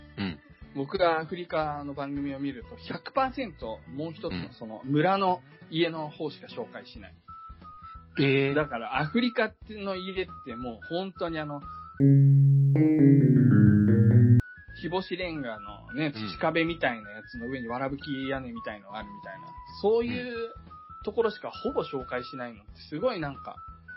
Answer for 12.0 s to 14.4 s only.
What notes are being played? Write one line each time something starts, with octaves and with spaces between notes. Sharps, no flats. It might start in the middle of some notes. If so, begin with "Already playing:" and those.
Already playing: C#3
D#3
C#3
B2
A#2
G#2
G#2
A#2
B2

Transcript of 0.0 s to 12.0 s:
うん。僕がアフリカの番組を見ると100% もう一つうんのその村の家の方しか紹介しない。ええだからアフリカの家ってもう本当にあの、